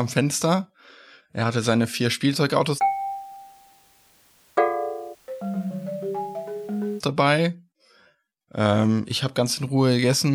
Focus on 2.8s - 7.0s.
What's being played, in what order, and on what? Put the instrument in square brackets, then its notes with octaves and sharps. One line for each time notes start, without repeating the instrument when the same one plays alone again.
[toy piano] G5
F4 G#4 A4 D5 F5 F#5
[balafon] C5
G3
F#3
D#3
D5
G4
G#5
E5
G#4
G#3
G#4